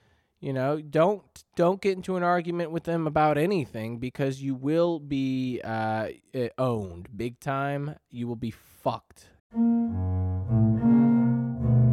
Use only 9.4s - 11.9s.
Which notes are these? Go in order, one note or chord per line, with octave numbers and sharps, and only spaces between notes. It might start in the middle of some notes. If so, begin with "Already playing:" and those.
A#3
F#2
B1 A2
C#3 A#3
C3
D2 B2